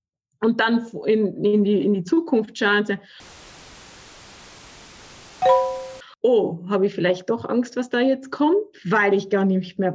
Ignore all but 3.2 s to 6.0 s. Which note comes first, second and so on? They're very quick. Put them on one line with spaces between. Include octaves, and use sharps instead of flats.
F#5 C5 B5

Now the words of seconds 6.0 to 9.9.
oh, habe ich vielleicht doch Angst, was da jetzt kommt, weil ich gar nicht mehr